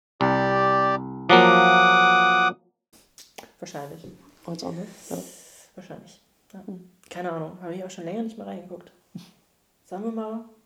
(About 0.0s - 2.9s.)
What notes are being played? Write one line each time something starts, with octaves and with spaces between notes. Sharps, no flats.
C2 G4 D5
F3 F#3 A#3 F#5 D6 D#6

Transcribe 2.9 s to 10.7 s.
Wahrscheinlich. Als auch, ne? Ja. Wahrscheinlich. Ja. Hm. Keine Ahnung, habe ich auch schon länger nicht mehr reingeguckt. Sagen wir mal,